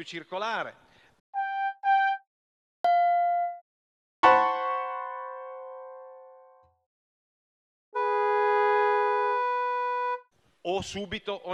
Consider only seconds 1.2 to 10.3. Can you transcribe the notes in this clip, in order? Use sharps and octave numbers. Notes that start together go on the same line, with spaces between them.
G5
G5
F5
C5 F#5 A5 B5 C#6
G#4 B4